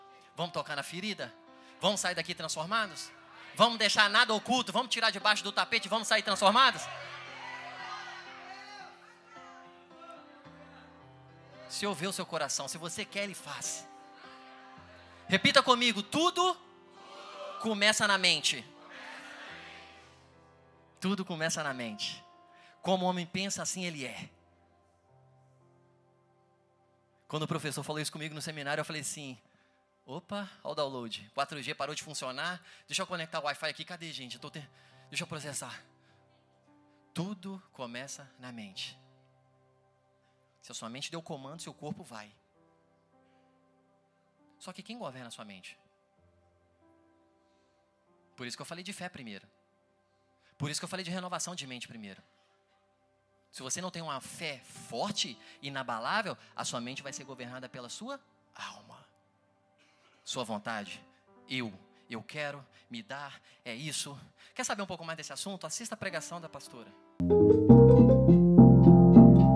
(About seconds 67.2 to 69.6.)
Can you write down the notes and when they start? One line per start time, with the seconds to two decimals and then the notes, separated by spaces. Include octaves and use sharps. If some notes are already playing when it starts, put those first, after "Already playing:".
Already playing: F2
67.30 G#4
67.40 G#2
67.49 A4
67.69 C2 A#4
67.88 B4
67.99 C2
68.09 C5
68.28 F3
68.58 C2
68.86 F3
69.16 C2